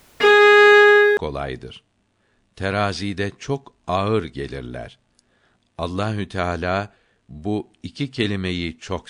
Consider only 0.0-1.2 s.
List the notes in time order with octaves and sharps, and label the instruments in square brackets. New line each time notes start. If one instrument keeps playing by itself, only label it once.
[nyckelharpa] G#4